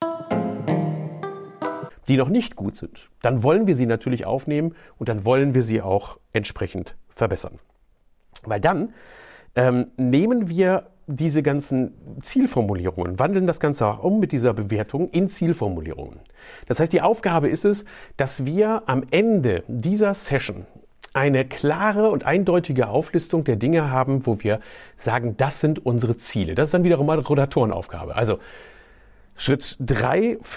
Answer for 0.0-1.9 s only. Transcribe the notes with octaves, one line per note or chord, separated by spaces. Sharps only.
E4
A2 F3 G#3 C4 F5
D#3 F3 G3
G4
D#4 G4 B4 E5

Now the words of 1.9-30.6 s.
die noch nicht gut sind, dann wollen wir sie natürlich aufnehmen und dann wollen wir sie auch entsprechend verbessern. Weil dann ähm, nehmen wir diese ganzen Zielformulierungen, wandeln das Ganze auch um mit dieser Bewertung in Zielformulierungen. Das heißt, die Aufgabe ist es, dass wir am Ende dieser Session eine klare und eindeutige Auflistung der Dinge haben, wo wir sagen, das sind unsere Ziele. Das ist dann wiederum eine Rotatorenaufgabe. Also Schritt drei